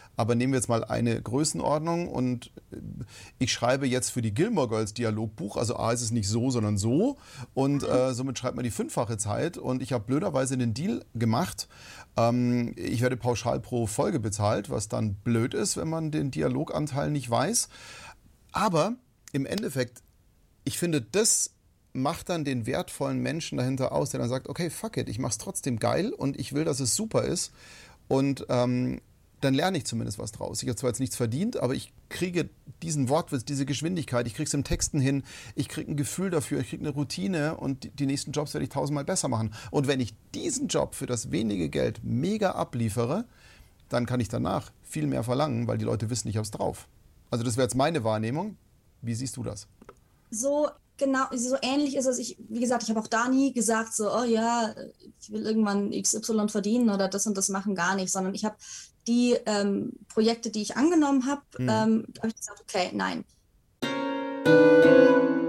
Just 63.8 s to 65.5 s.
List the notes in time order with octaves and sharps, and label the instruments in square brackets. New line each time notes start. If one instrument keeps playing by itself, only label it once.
[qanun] C#4 A#4 C5
[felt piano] D#3 [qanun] D4 [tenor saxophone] B4
[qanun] E3 C#5 [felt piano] C4 C#4 C5